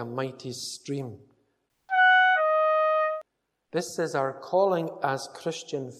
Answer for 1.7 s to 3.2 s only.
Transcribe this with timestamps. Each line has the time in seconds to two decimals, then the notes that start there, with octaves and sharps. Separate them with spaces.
1.91 F#5
2.37 D#5